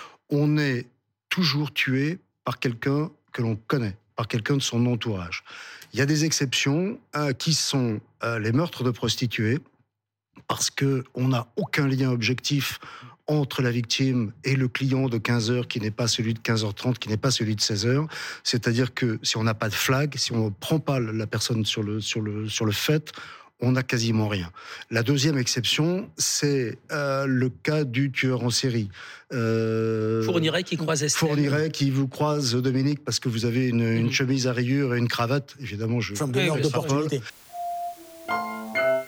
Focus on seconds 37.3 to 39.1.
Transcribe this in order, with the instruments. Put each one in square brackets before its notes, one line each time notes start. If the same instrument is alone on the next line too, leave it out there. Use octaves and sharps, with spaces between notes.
[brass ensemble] F5
E4
[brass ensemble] A2 [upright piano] F5 C6
[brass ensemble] C3 E5 [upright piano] E6 F#6 C7